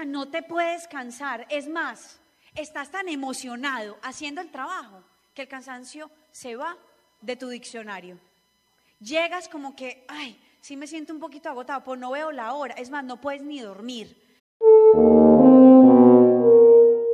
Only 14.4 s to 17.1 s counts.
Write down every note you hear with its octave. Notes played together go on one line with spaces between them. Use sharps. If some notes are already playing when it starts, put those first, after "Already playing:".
A4
D#2
C4
B2
A#4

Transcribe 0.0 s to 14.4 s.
no te puedes cansar. Es más, estás tan emocionado haciendo el trabajo que el cansancio se va de tu diccionario. Llegas como que, ay, sí me siento un poquito agotado, pues no veo la hora. Es más, no puedes ni dormir